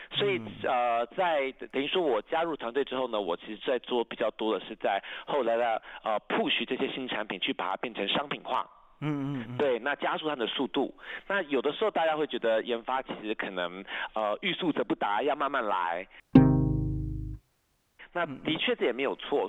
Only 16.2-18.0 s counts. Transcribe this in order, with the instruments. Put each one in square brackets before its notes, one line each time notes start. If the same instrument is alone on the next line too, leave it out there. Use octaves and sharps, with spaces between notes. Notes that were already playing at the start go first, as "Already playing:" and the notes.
[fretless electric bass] G#1 C3 D#3 C4